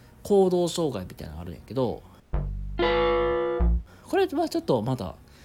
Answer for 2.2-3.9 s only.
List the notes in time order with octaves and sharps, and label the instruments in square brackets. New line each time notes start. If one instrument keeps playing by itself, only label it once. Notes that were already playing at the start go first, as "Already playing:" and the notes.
[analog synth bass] G1
[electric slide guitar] F4 B4
[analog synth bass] A#1